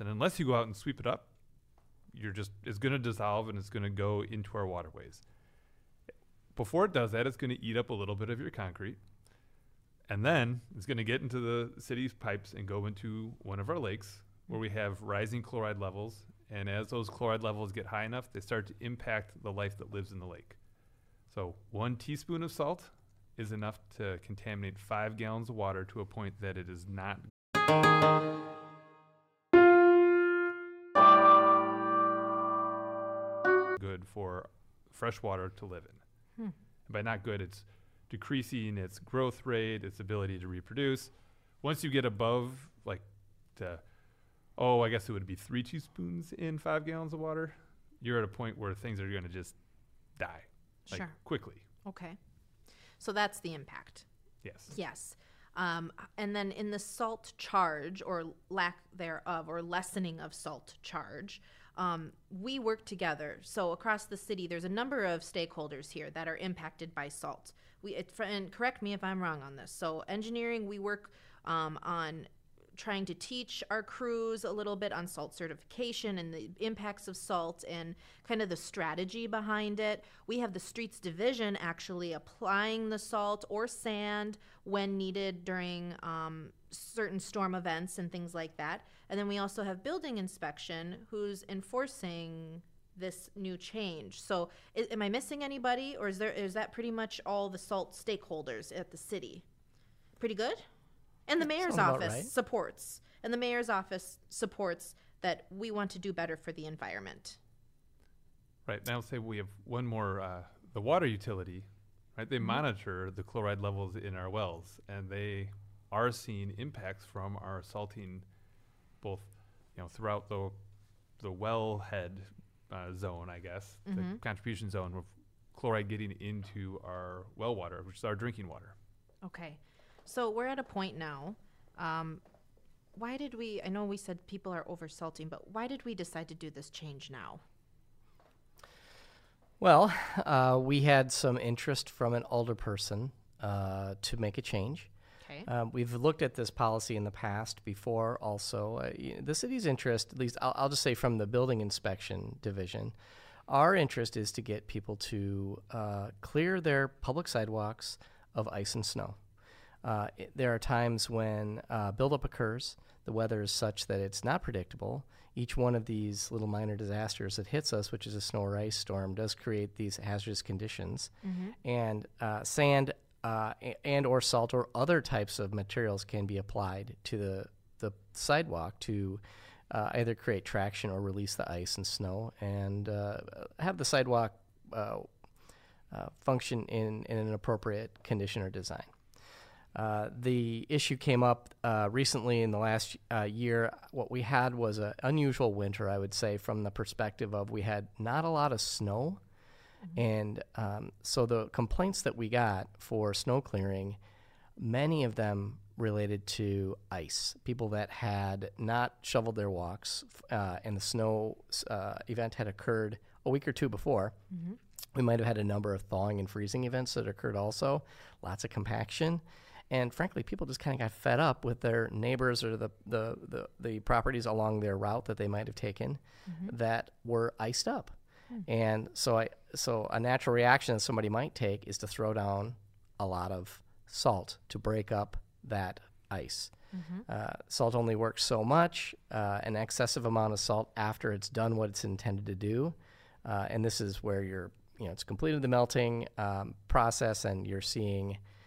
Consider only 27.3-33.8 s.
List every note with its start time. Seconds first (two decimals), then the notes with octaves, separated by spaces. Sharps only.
27.55 G#4
27.68 D#3
27.83 G#4
28.02 D#3
29.53 F4
30.95 A2 G3 G4 D5
33.45 F#4